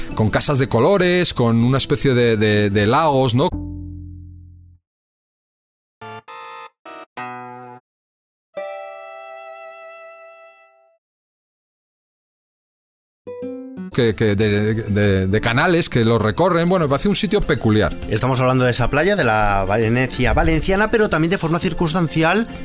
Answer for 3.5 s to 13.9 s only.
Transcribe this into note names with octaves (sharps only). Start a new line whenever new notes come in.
F1 F2 D4
A2 A4 F5 D6
A#4 C5 A5 D#6 E6
D#4 E4 F#4 A#4 D5 E5
B2
G4 D5 E5
B4
C4
F#3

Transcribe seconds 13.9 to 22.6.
Que, que de, de, canales que lo recorren. Bueno, me parece un sitio peculiar Estamos hablando de esa playa, de la Venecia valenciana, pero también de forma circunstancial